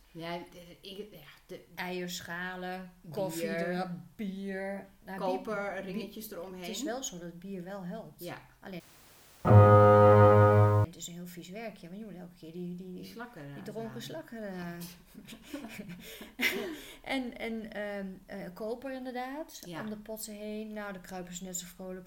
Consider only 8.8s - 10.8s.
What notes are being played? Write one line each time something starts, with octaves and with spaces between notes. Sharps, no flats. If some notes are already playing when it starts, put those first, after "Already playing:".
G#2